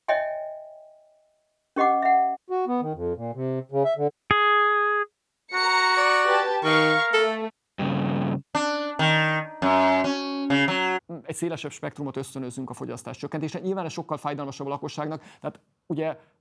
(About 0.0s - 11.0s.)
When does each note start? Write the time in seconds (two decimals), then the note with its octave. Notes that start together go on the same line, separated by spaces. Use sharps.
0.08 C#5 D#5 E5 G5 G#5
1.76 C#4 G4 D#5 F#5 D6
2.02 E5 F#5
2.50 F#4
2.67 B3
2.81 D#3
2.94 F2
3.16 A#2
3.34 C3
3.72 C#3
3.85 E5
3.97 D3
4.31 G#4
5.54 F#4 A#5 A#6 C#7
5.97 D5
6.27 G4 B4 A5
6.64 D#3 A#4 F5 C#6
7.13 A3 A4
7.79 G2 C#3
8.55 D4
8.99 D#3
9.62 F#2
10.04 C#4
10.50 C#3
10.68 F#3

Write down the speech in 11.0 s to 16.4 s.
egy szélesebb spektrumot ösztönözünk a fogyasztás csökkentésre. Nyilván ez sokkal fájdalmasabb a lakosságnak, tehát ugye